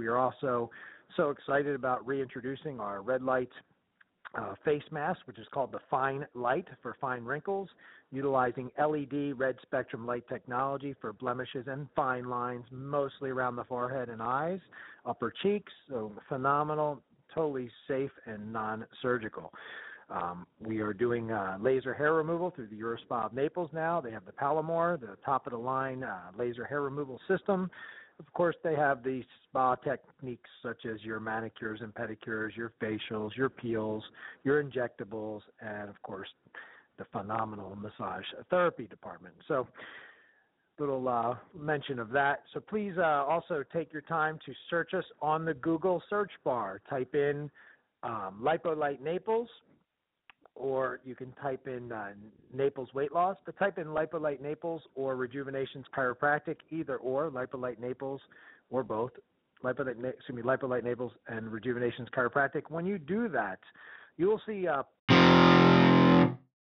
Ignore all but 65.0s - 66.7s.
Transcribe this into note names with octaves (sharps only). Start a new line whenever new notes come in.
C3 F3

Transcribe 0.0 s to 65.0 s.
We are also so excited about reintroducing our red light uh, face mask, which is called the Fine Light for fine wrinkles, utilizing LED red spectrum light technology for blemishes and fine lines, mostly around the forehead and eyes, upper cheeks. So phenomenal, totally safe and non-surgical. Um, we are doing uh, laser hair removal through the Eurospa of Naples now. They have the Palomar, the top of the line uh, laser hair removal system. Of course, they have the spa techniques such as your manicures and pedicures, your facials, your peels, your injectables, and of course, the phenomenal massage therapy department. So, little uh, mention of that. So please uh, also take your time to search us on the Google search bar. Type in um, LipoLight Naples or you can type in uh, Naples weight loss, but type in LipoLight Naples or Rejuvenations Chiropractic, either or LipoLight Naples or both. LipoLight, excuse me, LipoLight Naples and Rejuvenations Chiropractic. When you do that, you will see uh,